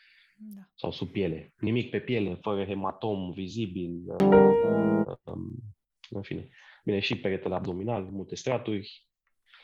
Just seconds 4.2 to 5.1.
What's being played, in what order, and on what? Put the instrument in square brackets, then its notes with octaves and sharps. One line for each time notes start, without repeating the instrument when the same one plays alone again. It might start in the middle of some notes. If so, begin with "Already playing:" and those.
Already playing: [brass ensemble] F2 D3 G3
[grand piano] A#4
[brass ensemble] A2 E3 G#3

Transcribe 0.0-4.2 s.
da. sau sub piele. Nimic pe piele, fără hematom vizibil,